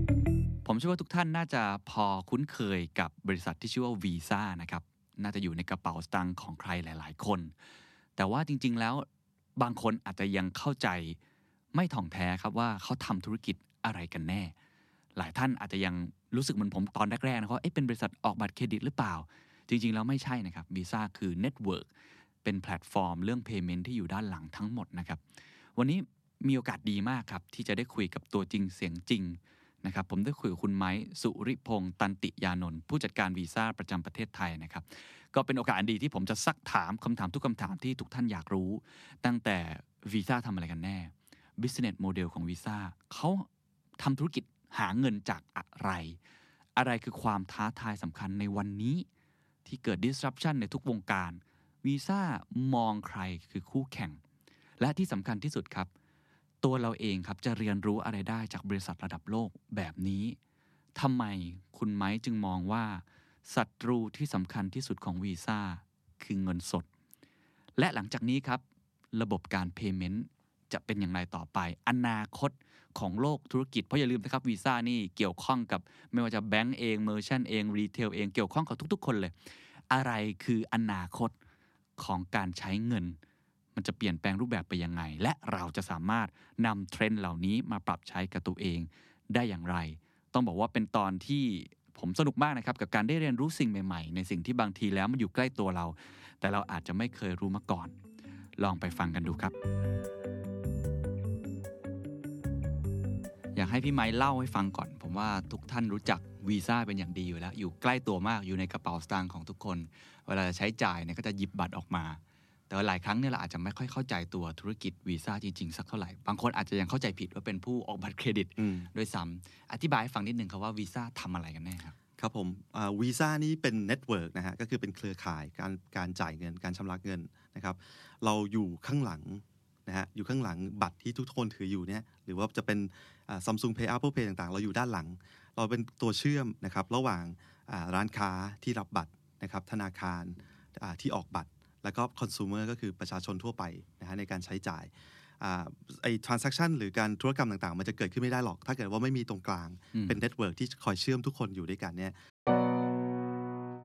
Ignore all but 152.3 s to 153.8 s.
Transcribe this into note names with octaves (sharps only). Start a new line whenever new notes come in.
B2 F#3 B3 D5 F#5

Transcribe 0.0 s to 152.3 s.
ผมเชื่อว่าทุกท่านน่าจะพอคุ้นเคยกับบริษัทที่ชื่อว่า Visa นะครับ น่าจะอยู่ในกระเป๋าสตางค์ของใครหลาย ๆ คนแต่ว่าจริง ๆ แล้วบางคนอาจจะยังเข้าใจไม่ถ่องแท้ครับว่าเขาทำธุรกิจอะไรกันแน่หลายท่านอาจจะยังรู้สึกเหมือนผมตอนแรกๆนะครับเอ๊ะเป็นบริษัทออกบัตรเครดิตหรือเปล่า จริงๆ แล้วไม่ใช่นะครับ Visa คือ network เป็นแพลตฟอร์มเรื่อง Payment ที่อยู่ด้านหลังทั้งหมดนะครับ วันนี้มีโอกาสดีมากครับ ที่จะได้คุยกับตัวจริงเสียงจริงนะครับผมได้คุยกับคุณไม้สุริพงษ์ตันติยานนท์ผู้จัดการวีซ่าประจำประเทศไทยนะครับก็เป็นโอกาสอันดีที่ผมจะซักถามคำถามทุกคำถามที่ทุกท่านอยากรู้ตั้งแต่วีซ่าทำอะไรกันแน่ business model ของวีซ่า เขาทำธุรกิจหาเงินจากอะไรอะไรคือความท้าทายสำคัญในวันนี้ ที่เกิด disruption ในทุกวงการ วีซ่ามองใครคือคู่แข่งและที่สำคัญที่สุดครับตัวเราเองครับจะเรียนรู้อะไรได้จากบริษัทระดับโลกแบบนี้ทำไมคุณไม้จึงมองว่าศัตรูที่สำคัญที่สุดของวีซ่าคือเงินสดและหลังจากนี้ครับ ระบบการ payment จะเป็นอย่างไรต่อไปอนาคตของโลกธุรกิจ เพราะอย่าลืมนะครับวีซ่านี่เกี่ยวข้องกับ ไม่ว่าจะแบงก์เอง merchant เอง retail เองเกี่ยวข้องกับทุกๆ คนเลย อะไรคืออนาคตของการใช้เงินมันจะเปลี่ยนแปลงรูปแบบไปยังไง และเราจะสามารถนำเทรนด์เหล่านี้มาปรับใช้กับตัวเองได้อย่างไรต้องบอกว่าเป็นตอนที่ผมสนุกมากนะครับกับการได้เรียนรู้สิ่งใหม่ๆ ในสิ่งที่บางทีแล้วมันอยู่ใกล้ตัวเราแต่เราอาจจะไม่เคยรู้มาก่อนลองไปฟังกันดูครับให้พี่ไม้เล่าให้ฟังก่อน ผมว่าทุกท่านรู้จักวีซ่าเป็นอย่างดีอยู่แล้ว อยู่ใกล้ตัวมากอยู่ในกระเป๋าสตางค์ของทุกคนเวลาจะใช้จ่ายเนี่ยก็จะหยิบบัตรออกมาแต่ว่าหลายครั้งเนี่ยเราอาจจะไม่ค่อยเข้าใจตัวธุรกิจวีซ่าจริงๆ สักเท่าไหร่ บางคนอาจจะยังเข้าใจผิดว่าเป็นผู้ออกบัตรเครดิตอืมด้วยซ้ำอธิบายให้ฟังนิดนึงครับว่าวีซ่าทำอะไรกันแน่ครับครับผม วีซ่านี่เป็น network นะฮะก็คือเป็นเครือข่ายการการจ่ายเงินการชำระเงิน นะครับเราอยู่ข้างหลังนะฮะอยู่ข้างหลังบัตรที่ทุกคนถืออยู่เนี่ยหรือว่าจะเป็น Samsung Pay Apple Pay ต่างๆ เราอยู่ด้านหลัง เราเป็นตัวเชื่อมนะครับระหว่างร้านค้าที่รับบัตรนะครับธนาคารที่ออกบัตร แล้วก็ consumer ก็คือประชาชนทั่วไป นะฮะในการใช้จ่าย ไอ้ transaction หรือการธุรกรรมต่างๆ มันจะเกิดขึ้นไม่ได้หรอก ถ้าเกิดว่าไม่มีตรงกลางอืมเป็น network ที่คอยเชื่อมทุกคนอยู่ด้วยกันเนี่ย